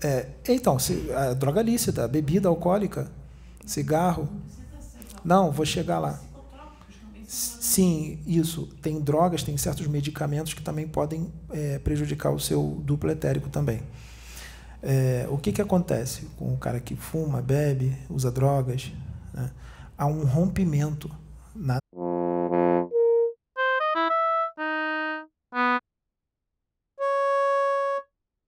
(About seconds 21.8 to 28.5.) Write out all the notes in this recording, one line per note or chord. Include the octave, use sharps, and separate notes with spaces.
F2
F2
A#4
C5
D#5
E4
E5
D#4
B3
C#5